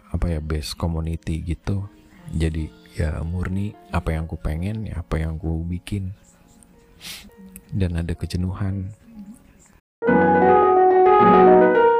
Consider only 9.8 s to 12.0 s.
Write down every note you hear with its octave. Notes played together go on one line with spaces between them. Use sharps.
A#4
F#2 E3 B3 B4
G#5
B4
F#4
G#4
F#4
F#4
F#4
G#4
A#2 F#3 B3 G#4
F#4
D#4
B4
A#4